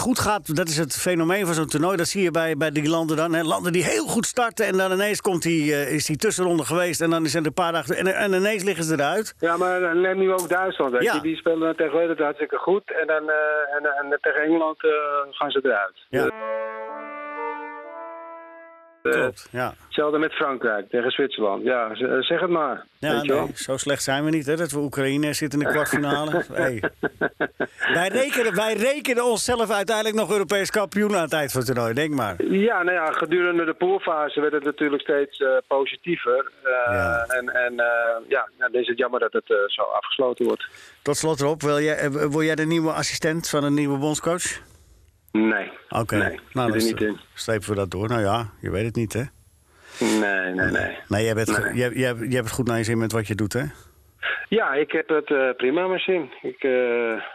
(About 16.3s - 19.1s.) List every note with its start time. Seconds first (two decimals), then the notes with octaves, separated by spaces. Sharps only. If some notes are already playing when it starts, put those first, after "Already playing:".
Already playing: A3
16.41 C#5
16.89 D4
17.37 A#4
17.84 E4